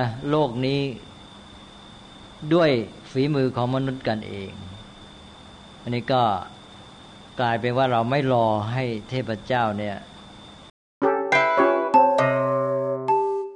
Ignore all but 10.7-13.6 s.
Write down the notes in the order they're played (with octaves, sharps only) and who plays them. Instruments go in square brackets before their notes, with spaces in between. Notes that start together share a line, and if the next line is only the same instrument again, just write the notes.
[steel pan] C#4 G4 A4
[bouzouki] E4 B4 [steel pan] G5 [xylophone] C7
[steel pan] C#4 G4 C#5 [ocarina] F4
[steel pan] C4 [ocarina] C#5 [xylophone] A5
[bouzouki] C3 [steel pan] D#5
[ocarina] G4 [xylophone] A5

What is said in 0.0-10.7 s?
โลกนี้ด้วยฝีมือของมนุษย์กันเองอันนี้ก็กลายเป็นว่าเราไม่รอให้เทพเจ้าเนี่ย